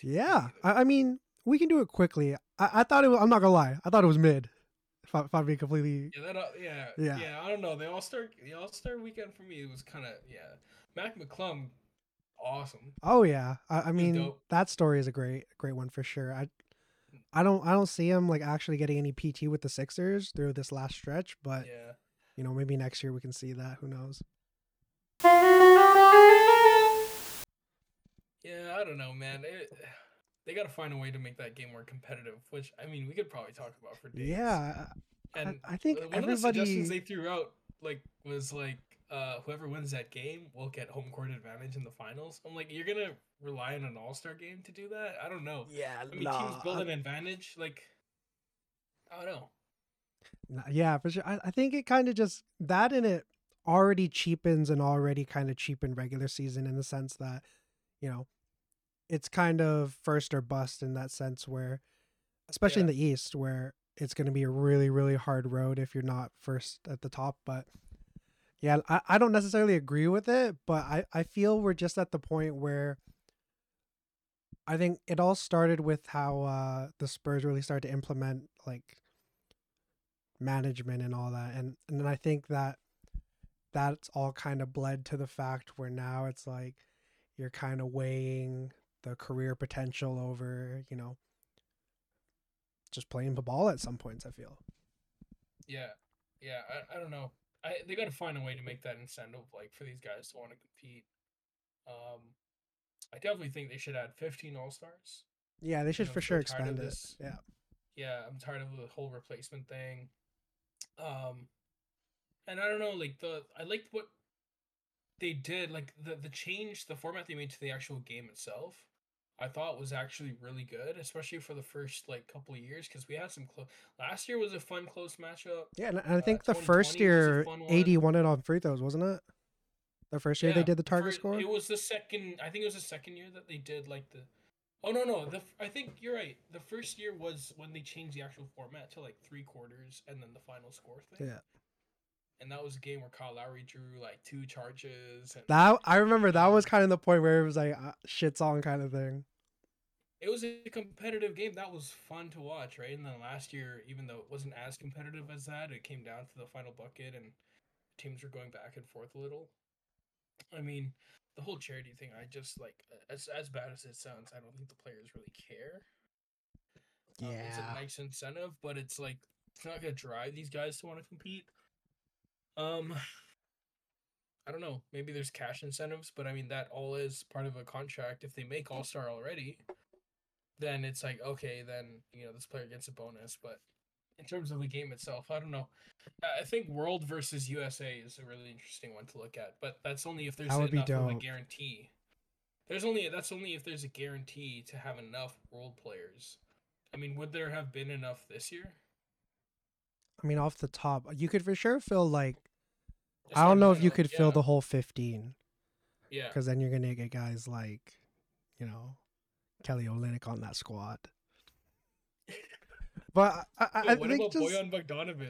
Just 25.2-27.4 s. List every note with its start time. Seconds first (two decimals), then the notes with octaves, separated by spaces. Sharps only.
25.24 F4
25.42 F#4
25.60 F#4
25.76 G4
25.95 G4
26.12 G#4
26.30 A4
26.48 A#4
26.65 A4